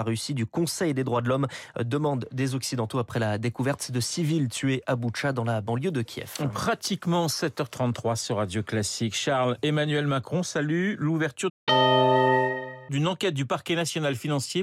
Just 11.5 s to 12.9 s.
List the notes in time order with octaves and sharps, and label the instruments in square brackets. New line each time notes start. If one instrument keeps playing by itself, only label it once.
[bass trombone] C3 [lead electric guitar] D#5 [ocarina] A5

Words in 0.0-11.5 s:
Russie du Conseil des droits de l'homme. Demande des Occidentaux après la découverte de civils tués à Boutcha dans la banlieue de Kiev. Pratiquement 7h33 sur Radio Classique. Charles Emmanuel Macron salue l'ouverture